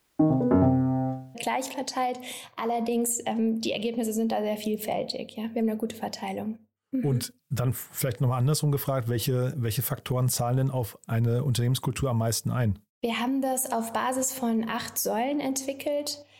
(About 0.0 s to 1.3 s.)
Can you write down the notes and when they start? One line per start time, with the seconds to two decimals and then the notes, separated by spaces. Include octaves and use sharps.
0.19 D#3
0.30 C3
0.40 B3
0.51 F#2
0.62 C3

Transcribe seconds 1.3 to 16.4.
gleich verteilt. Allerdings, ähm, die Ergebnisse sind da sehr vielfältig. Ja? Wir haben eine gute Verteilung. Mhm. Und dann vielleicht nochmal andersrum gefragt, welche, welche Faktoren zahlen denn auf eine Unternehmenskultur am meisten ein? Wir haben das auf Basis von acht Säulen entwickelt.